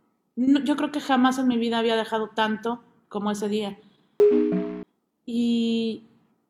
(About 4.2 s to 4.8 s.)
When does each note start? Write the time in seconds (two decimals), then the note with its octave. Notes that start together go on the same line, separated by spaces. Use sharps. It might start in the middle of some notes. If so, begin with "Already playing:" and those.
Already playing: G#4
4.31 B3 D#4
4.52 F#3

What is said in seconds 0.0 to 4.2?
yo creo que jamás en mi vida había dejado tanto como ese día.